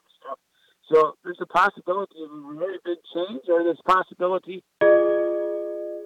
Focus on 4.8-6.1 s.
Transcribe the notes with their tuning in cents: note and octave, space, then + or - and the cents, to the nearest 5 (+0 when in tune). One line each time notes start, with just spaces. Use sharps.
F4 -15 G#4 +0 D#5 -40